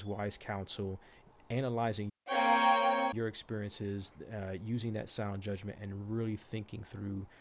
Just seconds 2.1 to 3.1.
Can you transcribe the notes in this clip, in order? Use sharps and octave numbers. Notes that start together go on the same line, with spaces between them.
A#3 C4 C#5 G5